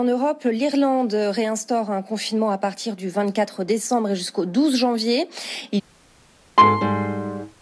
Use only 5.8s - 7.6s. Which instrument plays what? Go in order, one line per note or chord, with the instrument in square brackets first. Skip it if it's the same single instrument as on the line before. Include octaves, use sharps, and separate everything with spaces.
[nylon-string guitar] G#2 A4 [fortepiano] C6
[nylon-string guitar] G#2 G3